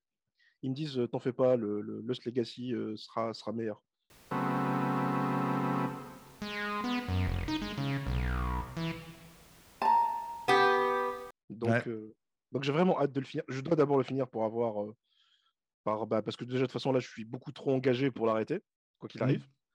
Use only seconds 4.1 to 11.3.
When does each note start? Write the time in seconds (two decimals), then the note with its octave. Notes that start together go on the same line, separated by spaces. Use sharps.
4.31 C#3 F#3 A3 B3 C4
6.42 G#3
6.84 B3
7.08 F#2
7.27 F1
7.48 D#4
7.62 G#3
7.78 C#3
8.06 B1
8.77 E3
9.82 A5 A#5
10.48 B3 G4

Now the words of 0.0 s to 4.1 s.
Ils me disent, euh, t'en fais pas, le, Lost Legacy euh, sera, sera meilleur.